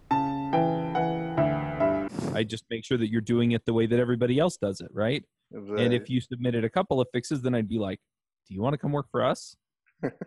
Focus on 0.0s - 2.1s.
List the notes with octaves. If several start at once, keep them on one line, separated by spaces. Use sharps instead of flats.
C#3 A5
E3 G5
E3 F#5
D2 E5
G2 E5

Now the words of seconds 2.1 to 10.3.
I just make sure that you're doing it the way that everybody else does it, right? And if you submitted a couple of fixes, then I'd be like, do you want to come work for us?